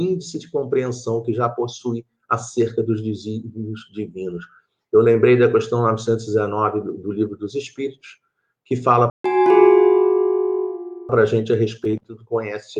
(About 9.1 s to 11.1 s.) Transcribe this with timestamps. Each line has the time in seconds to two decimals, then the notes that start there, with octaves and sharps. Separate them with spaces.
9.24 F#4 G#5
9.46 F4 F#4 G#4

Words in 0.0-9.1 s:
índice de compreensão que já possui acerca dos desígnios divinos. Eu lembrei da questão 919 do, do Livro dos Espíritos, que fala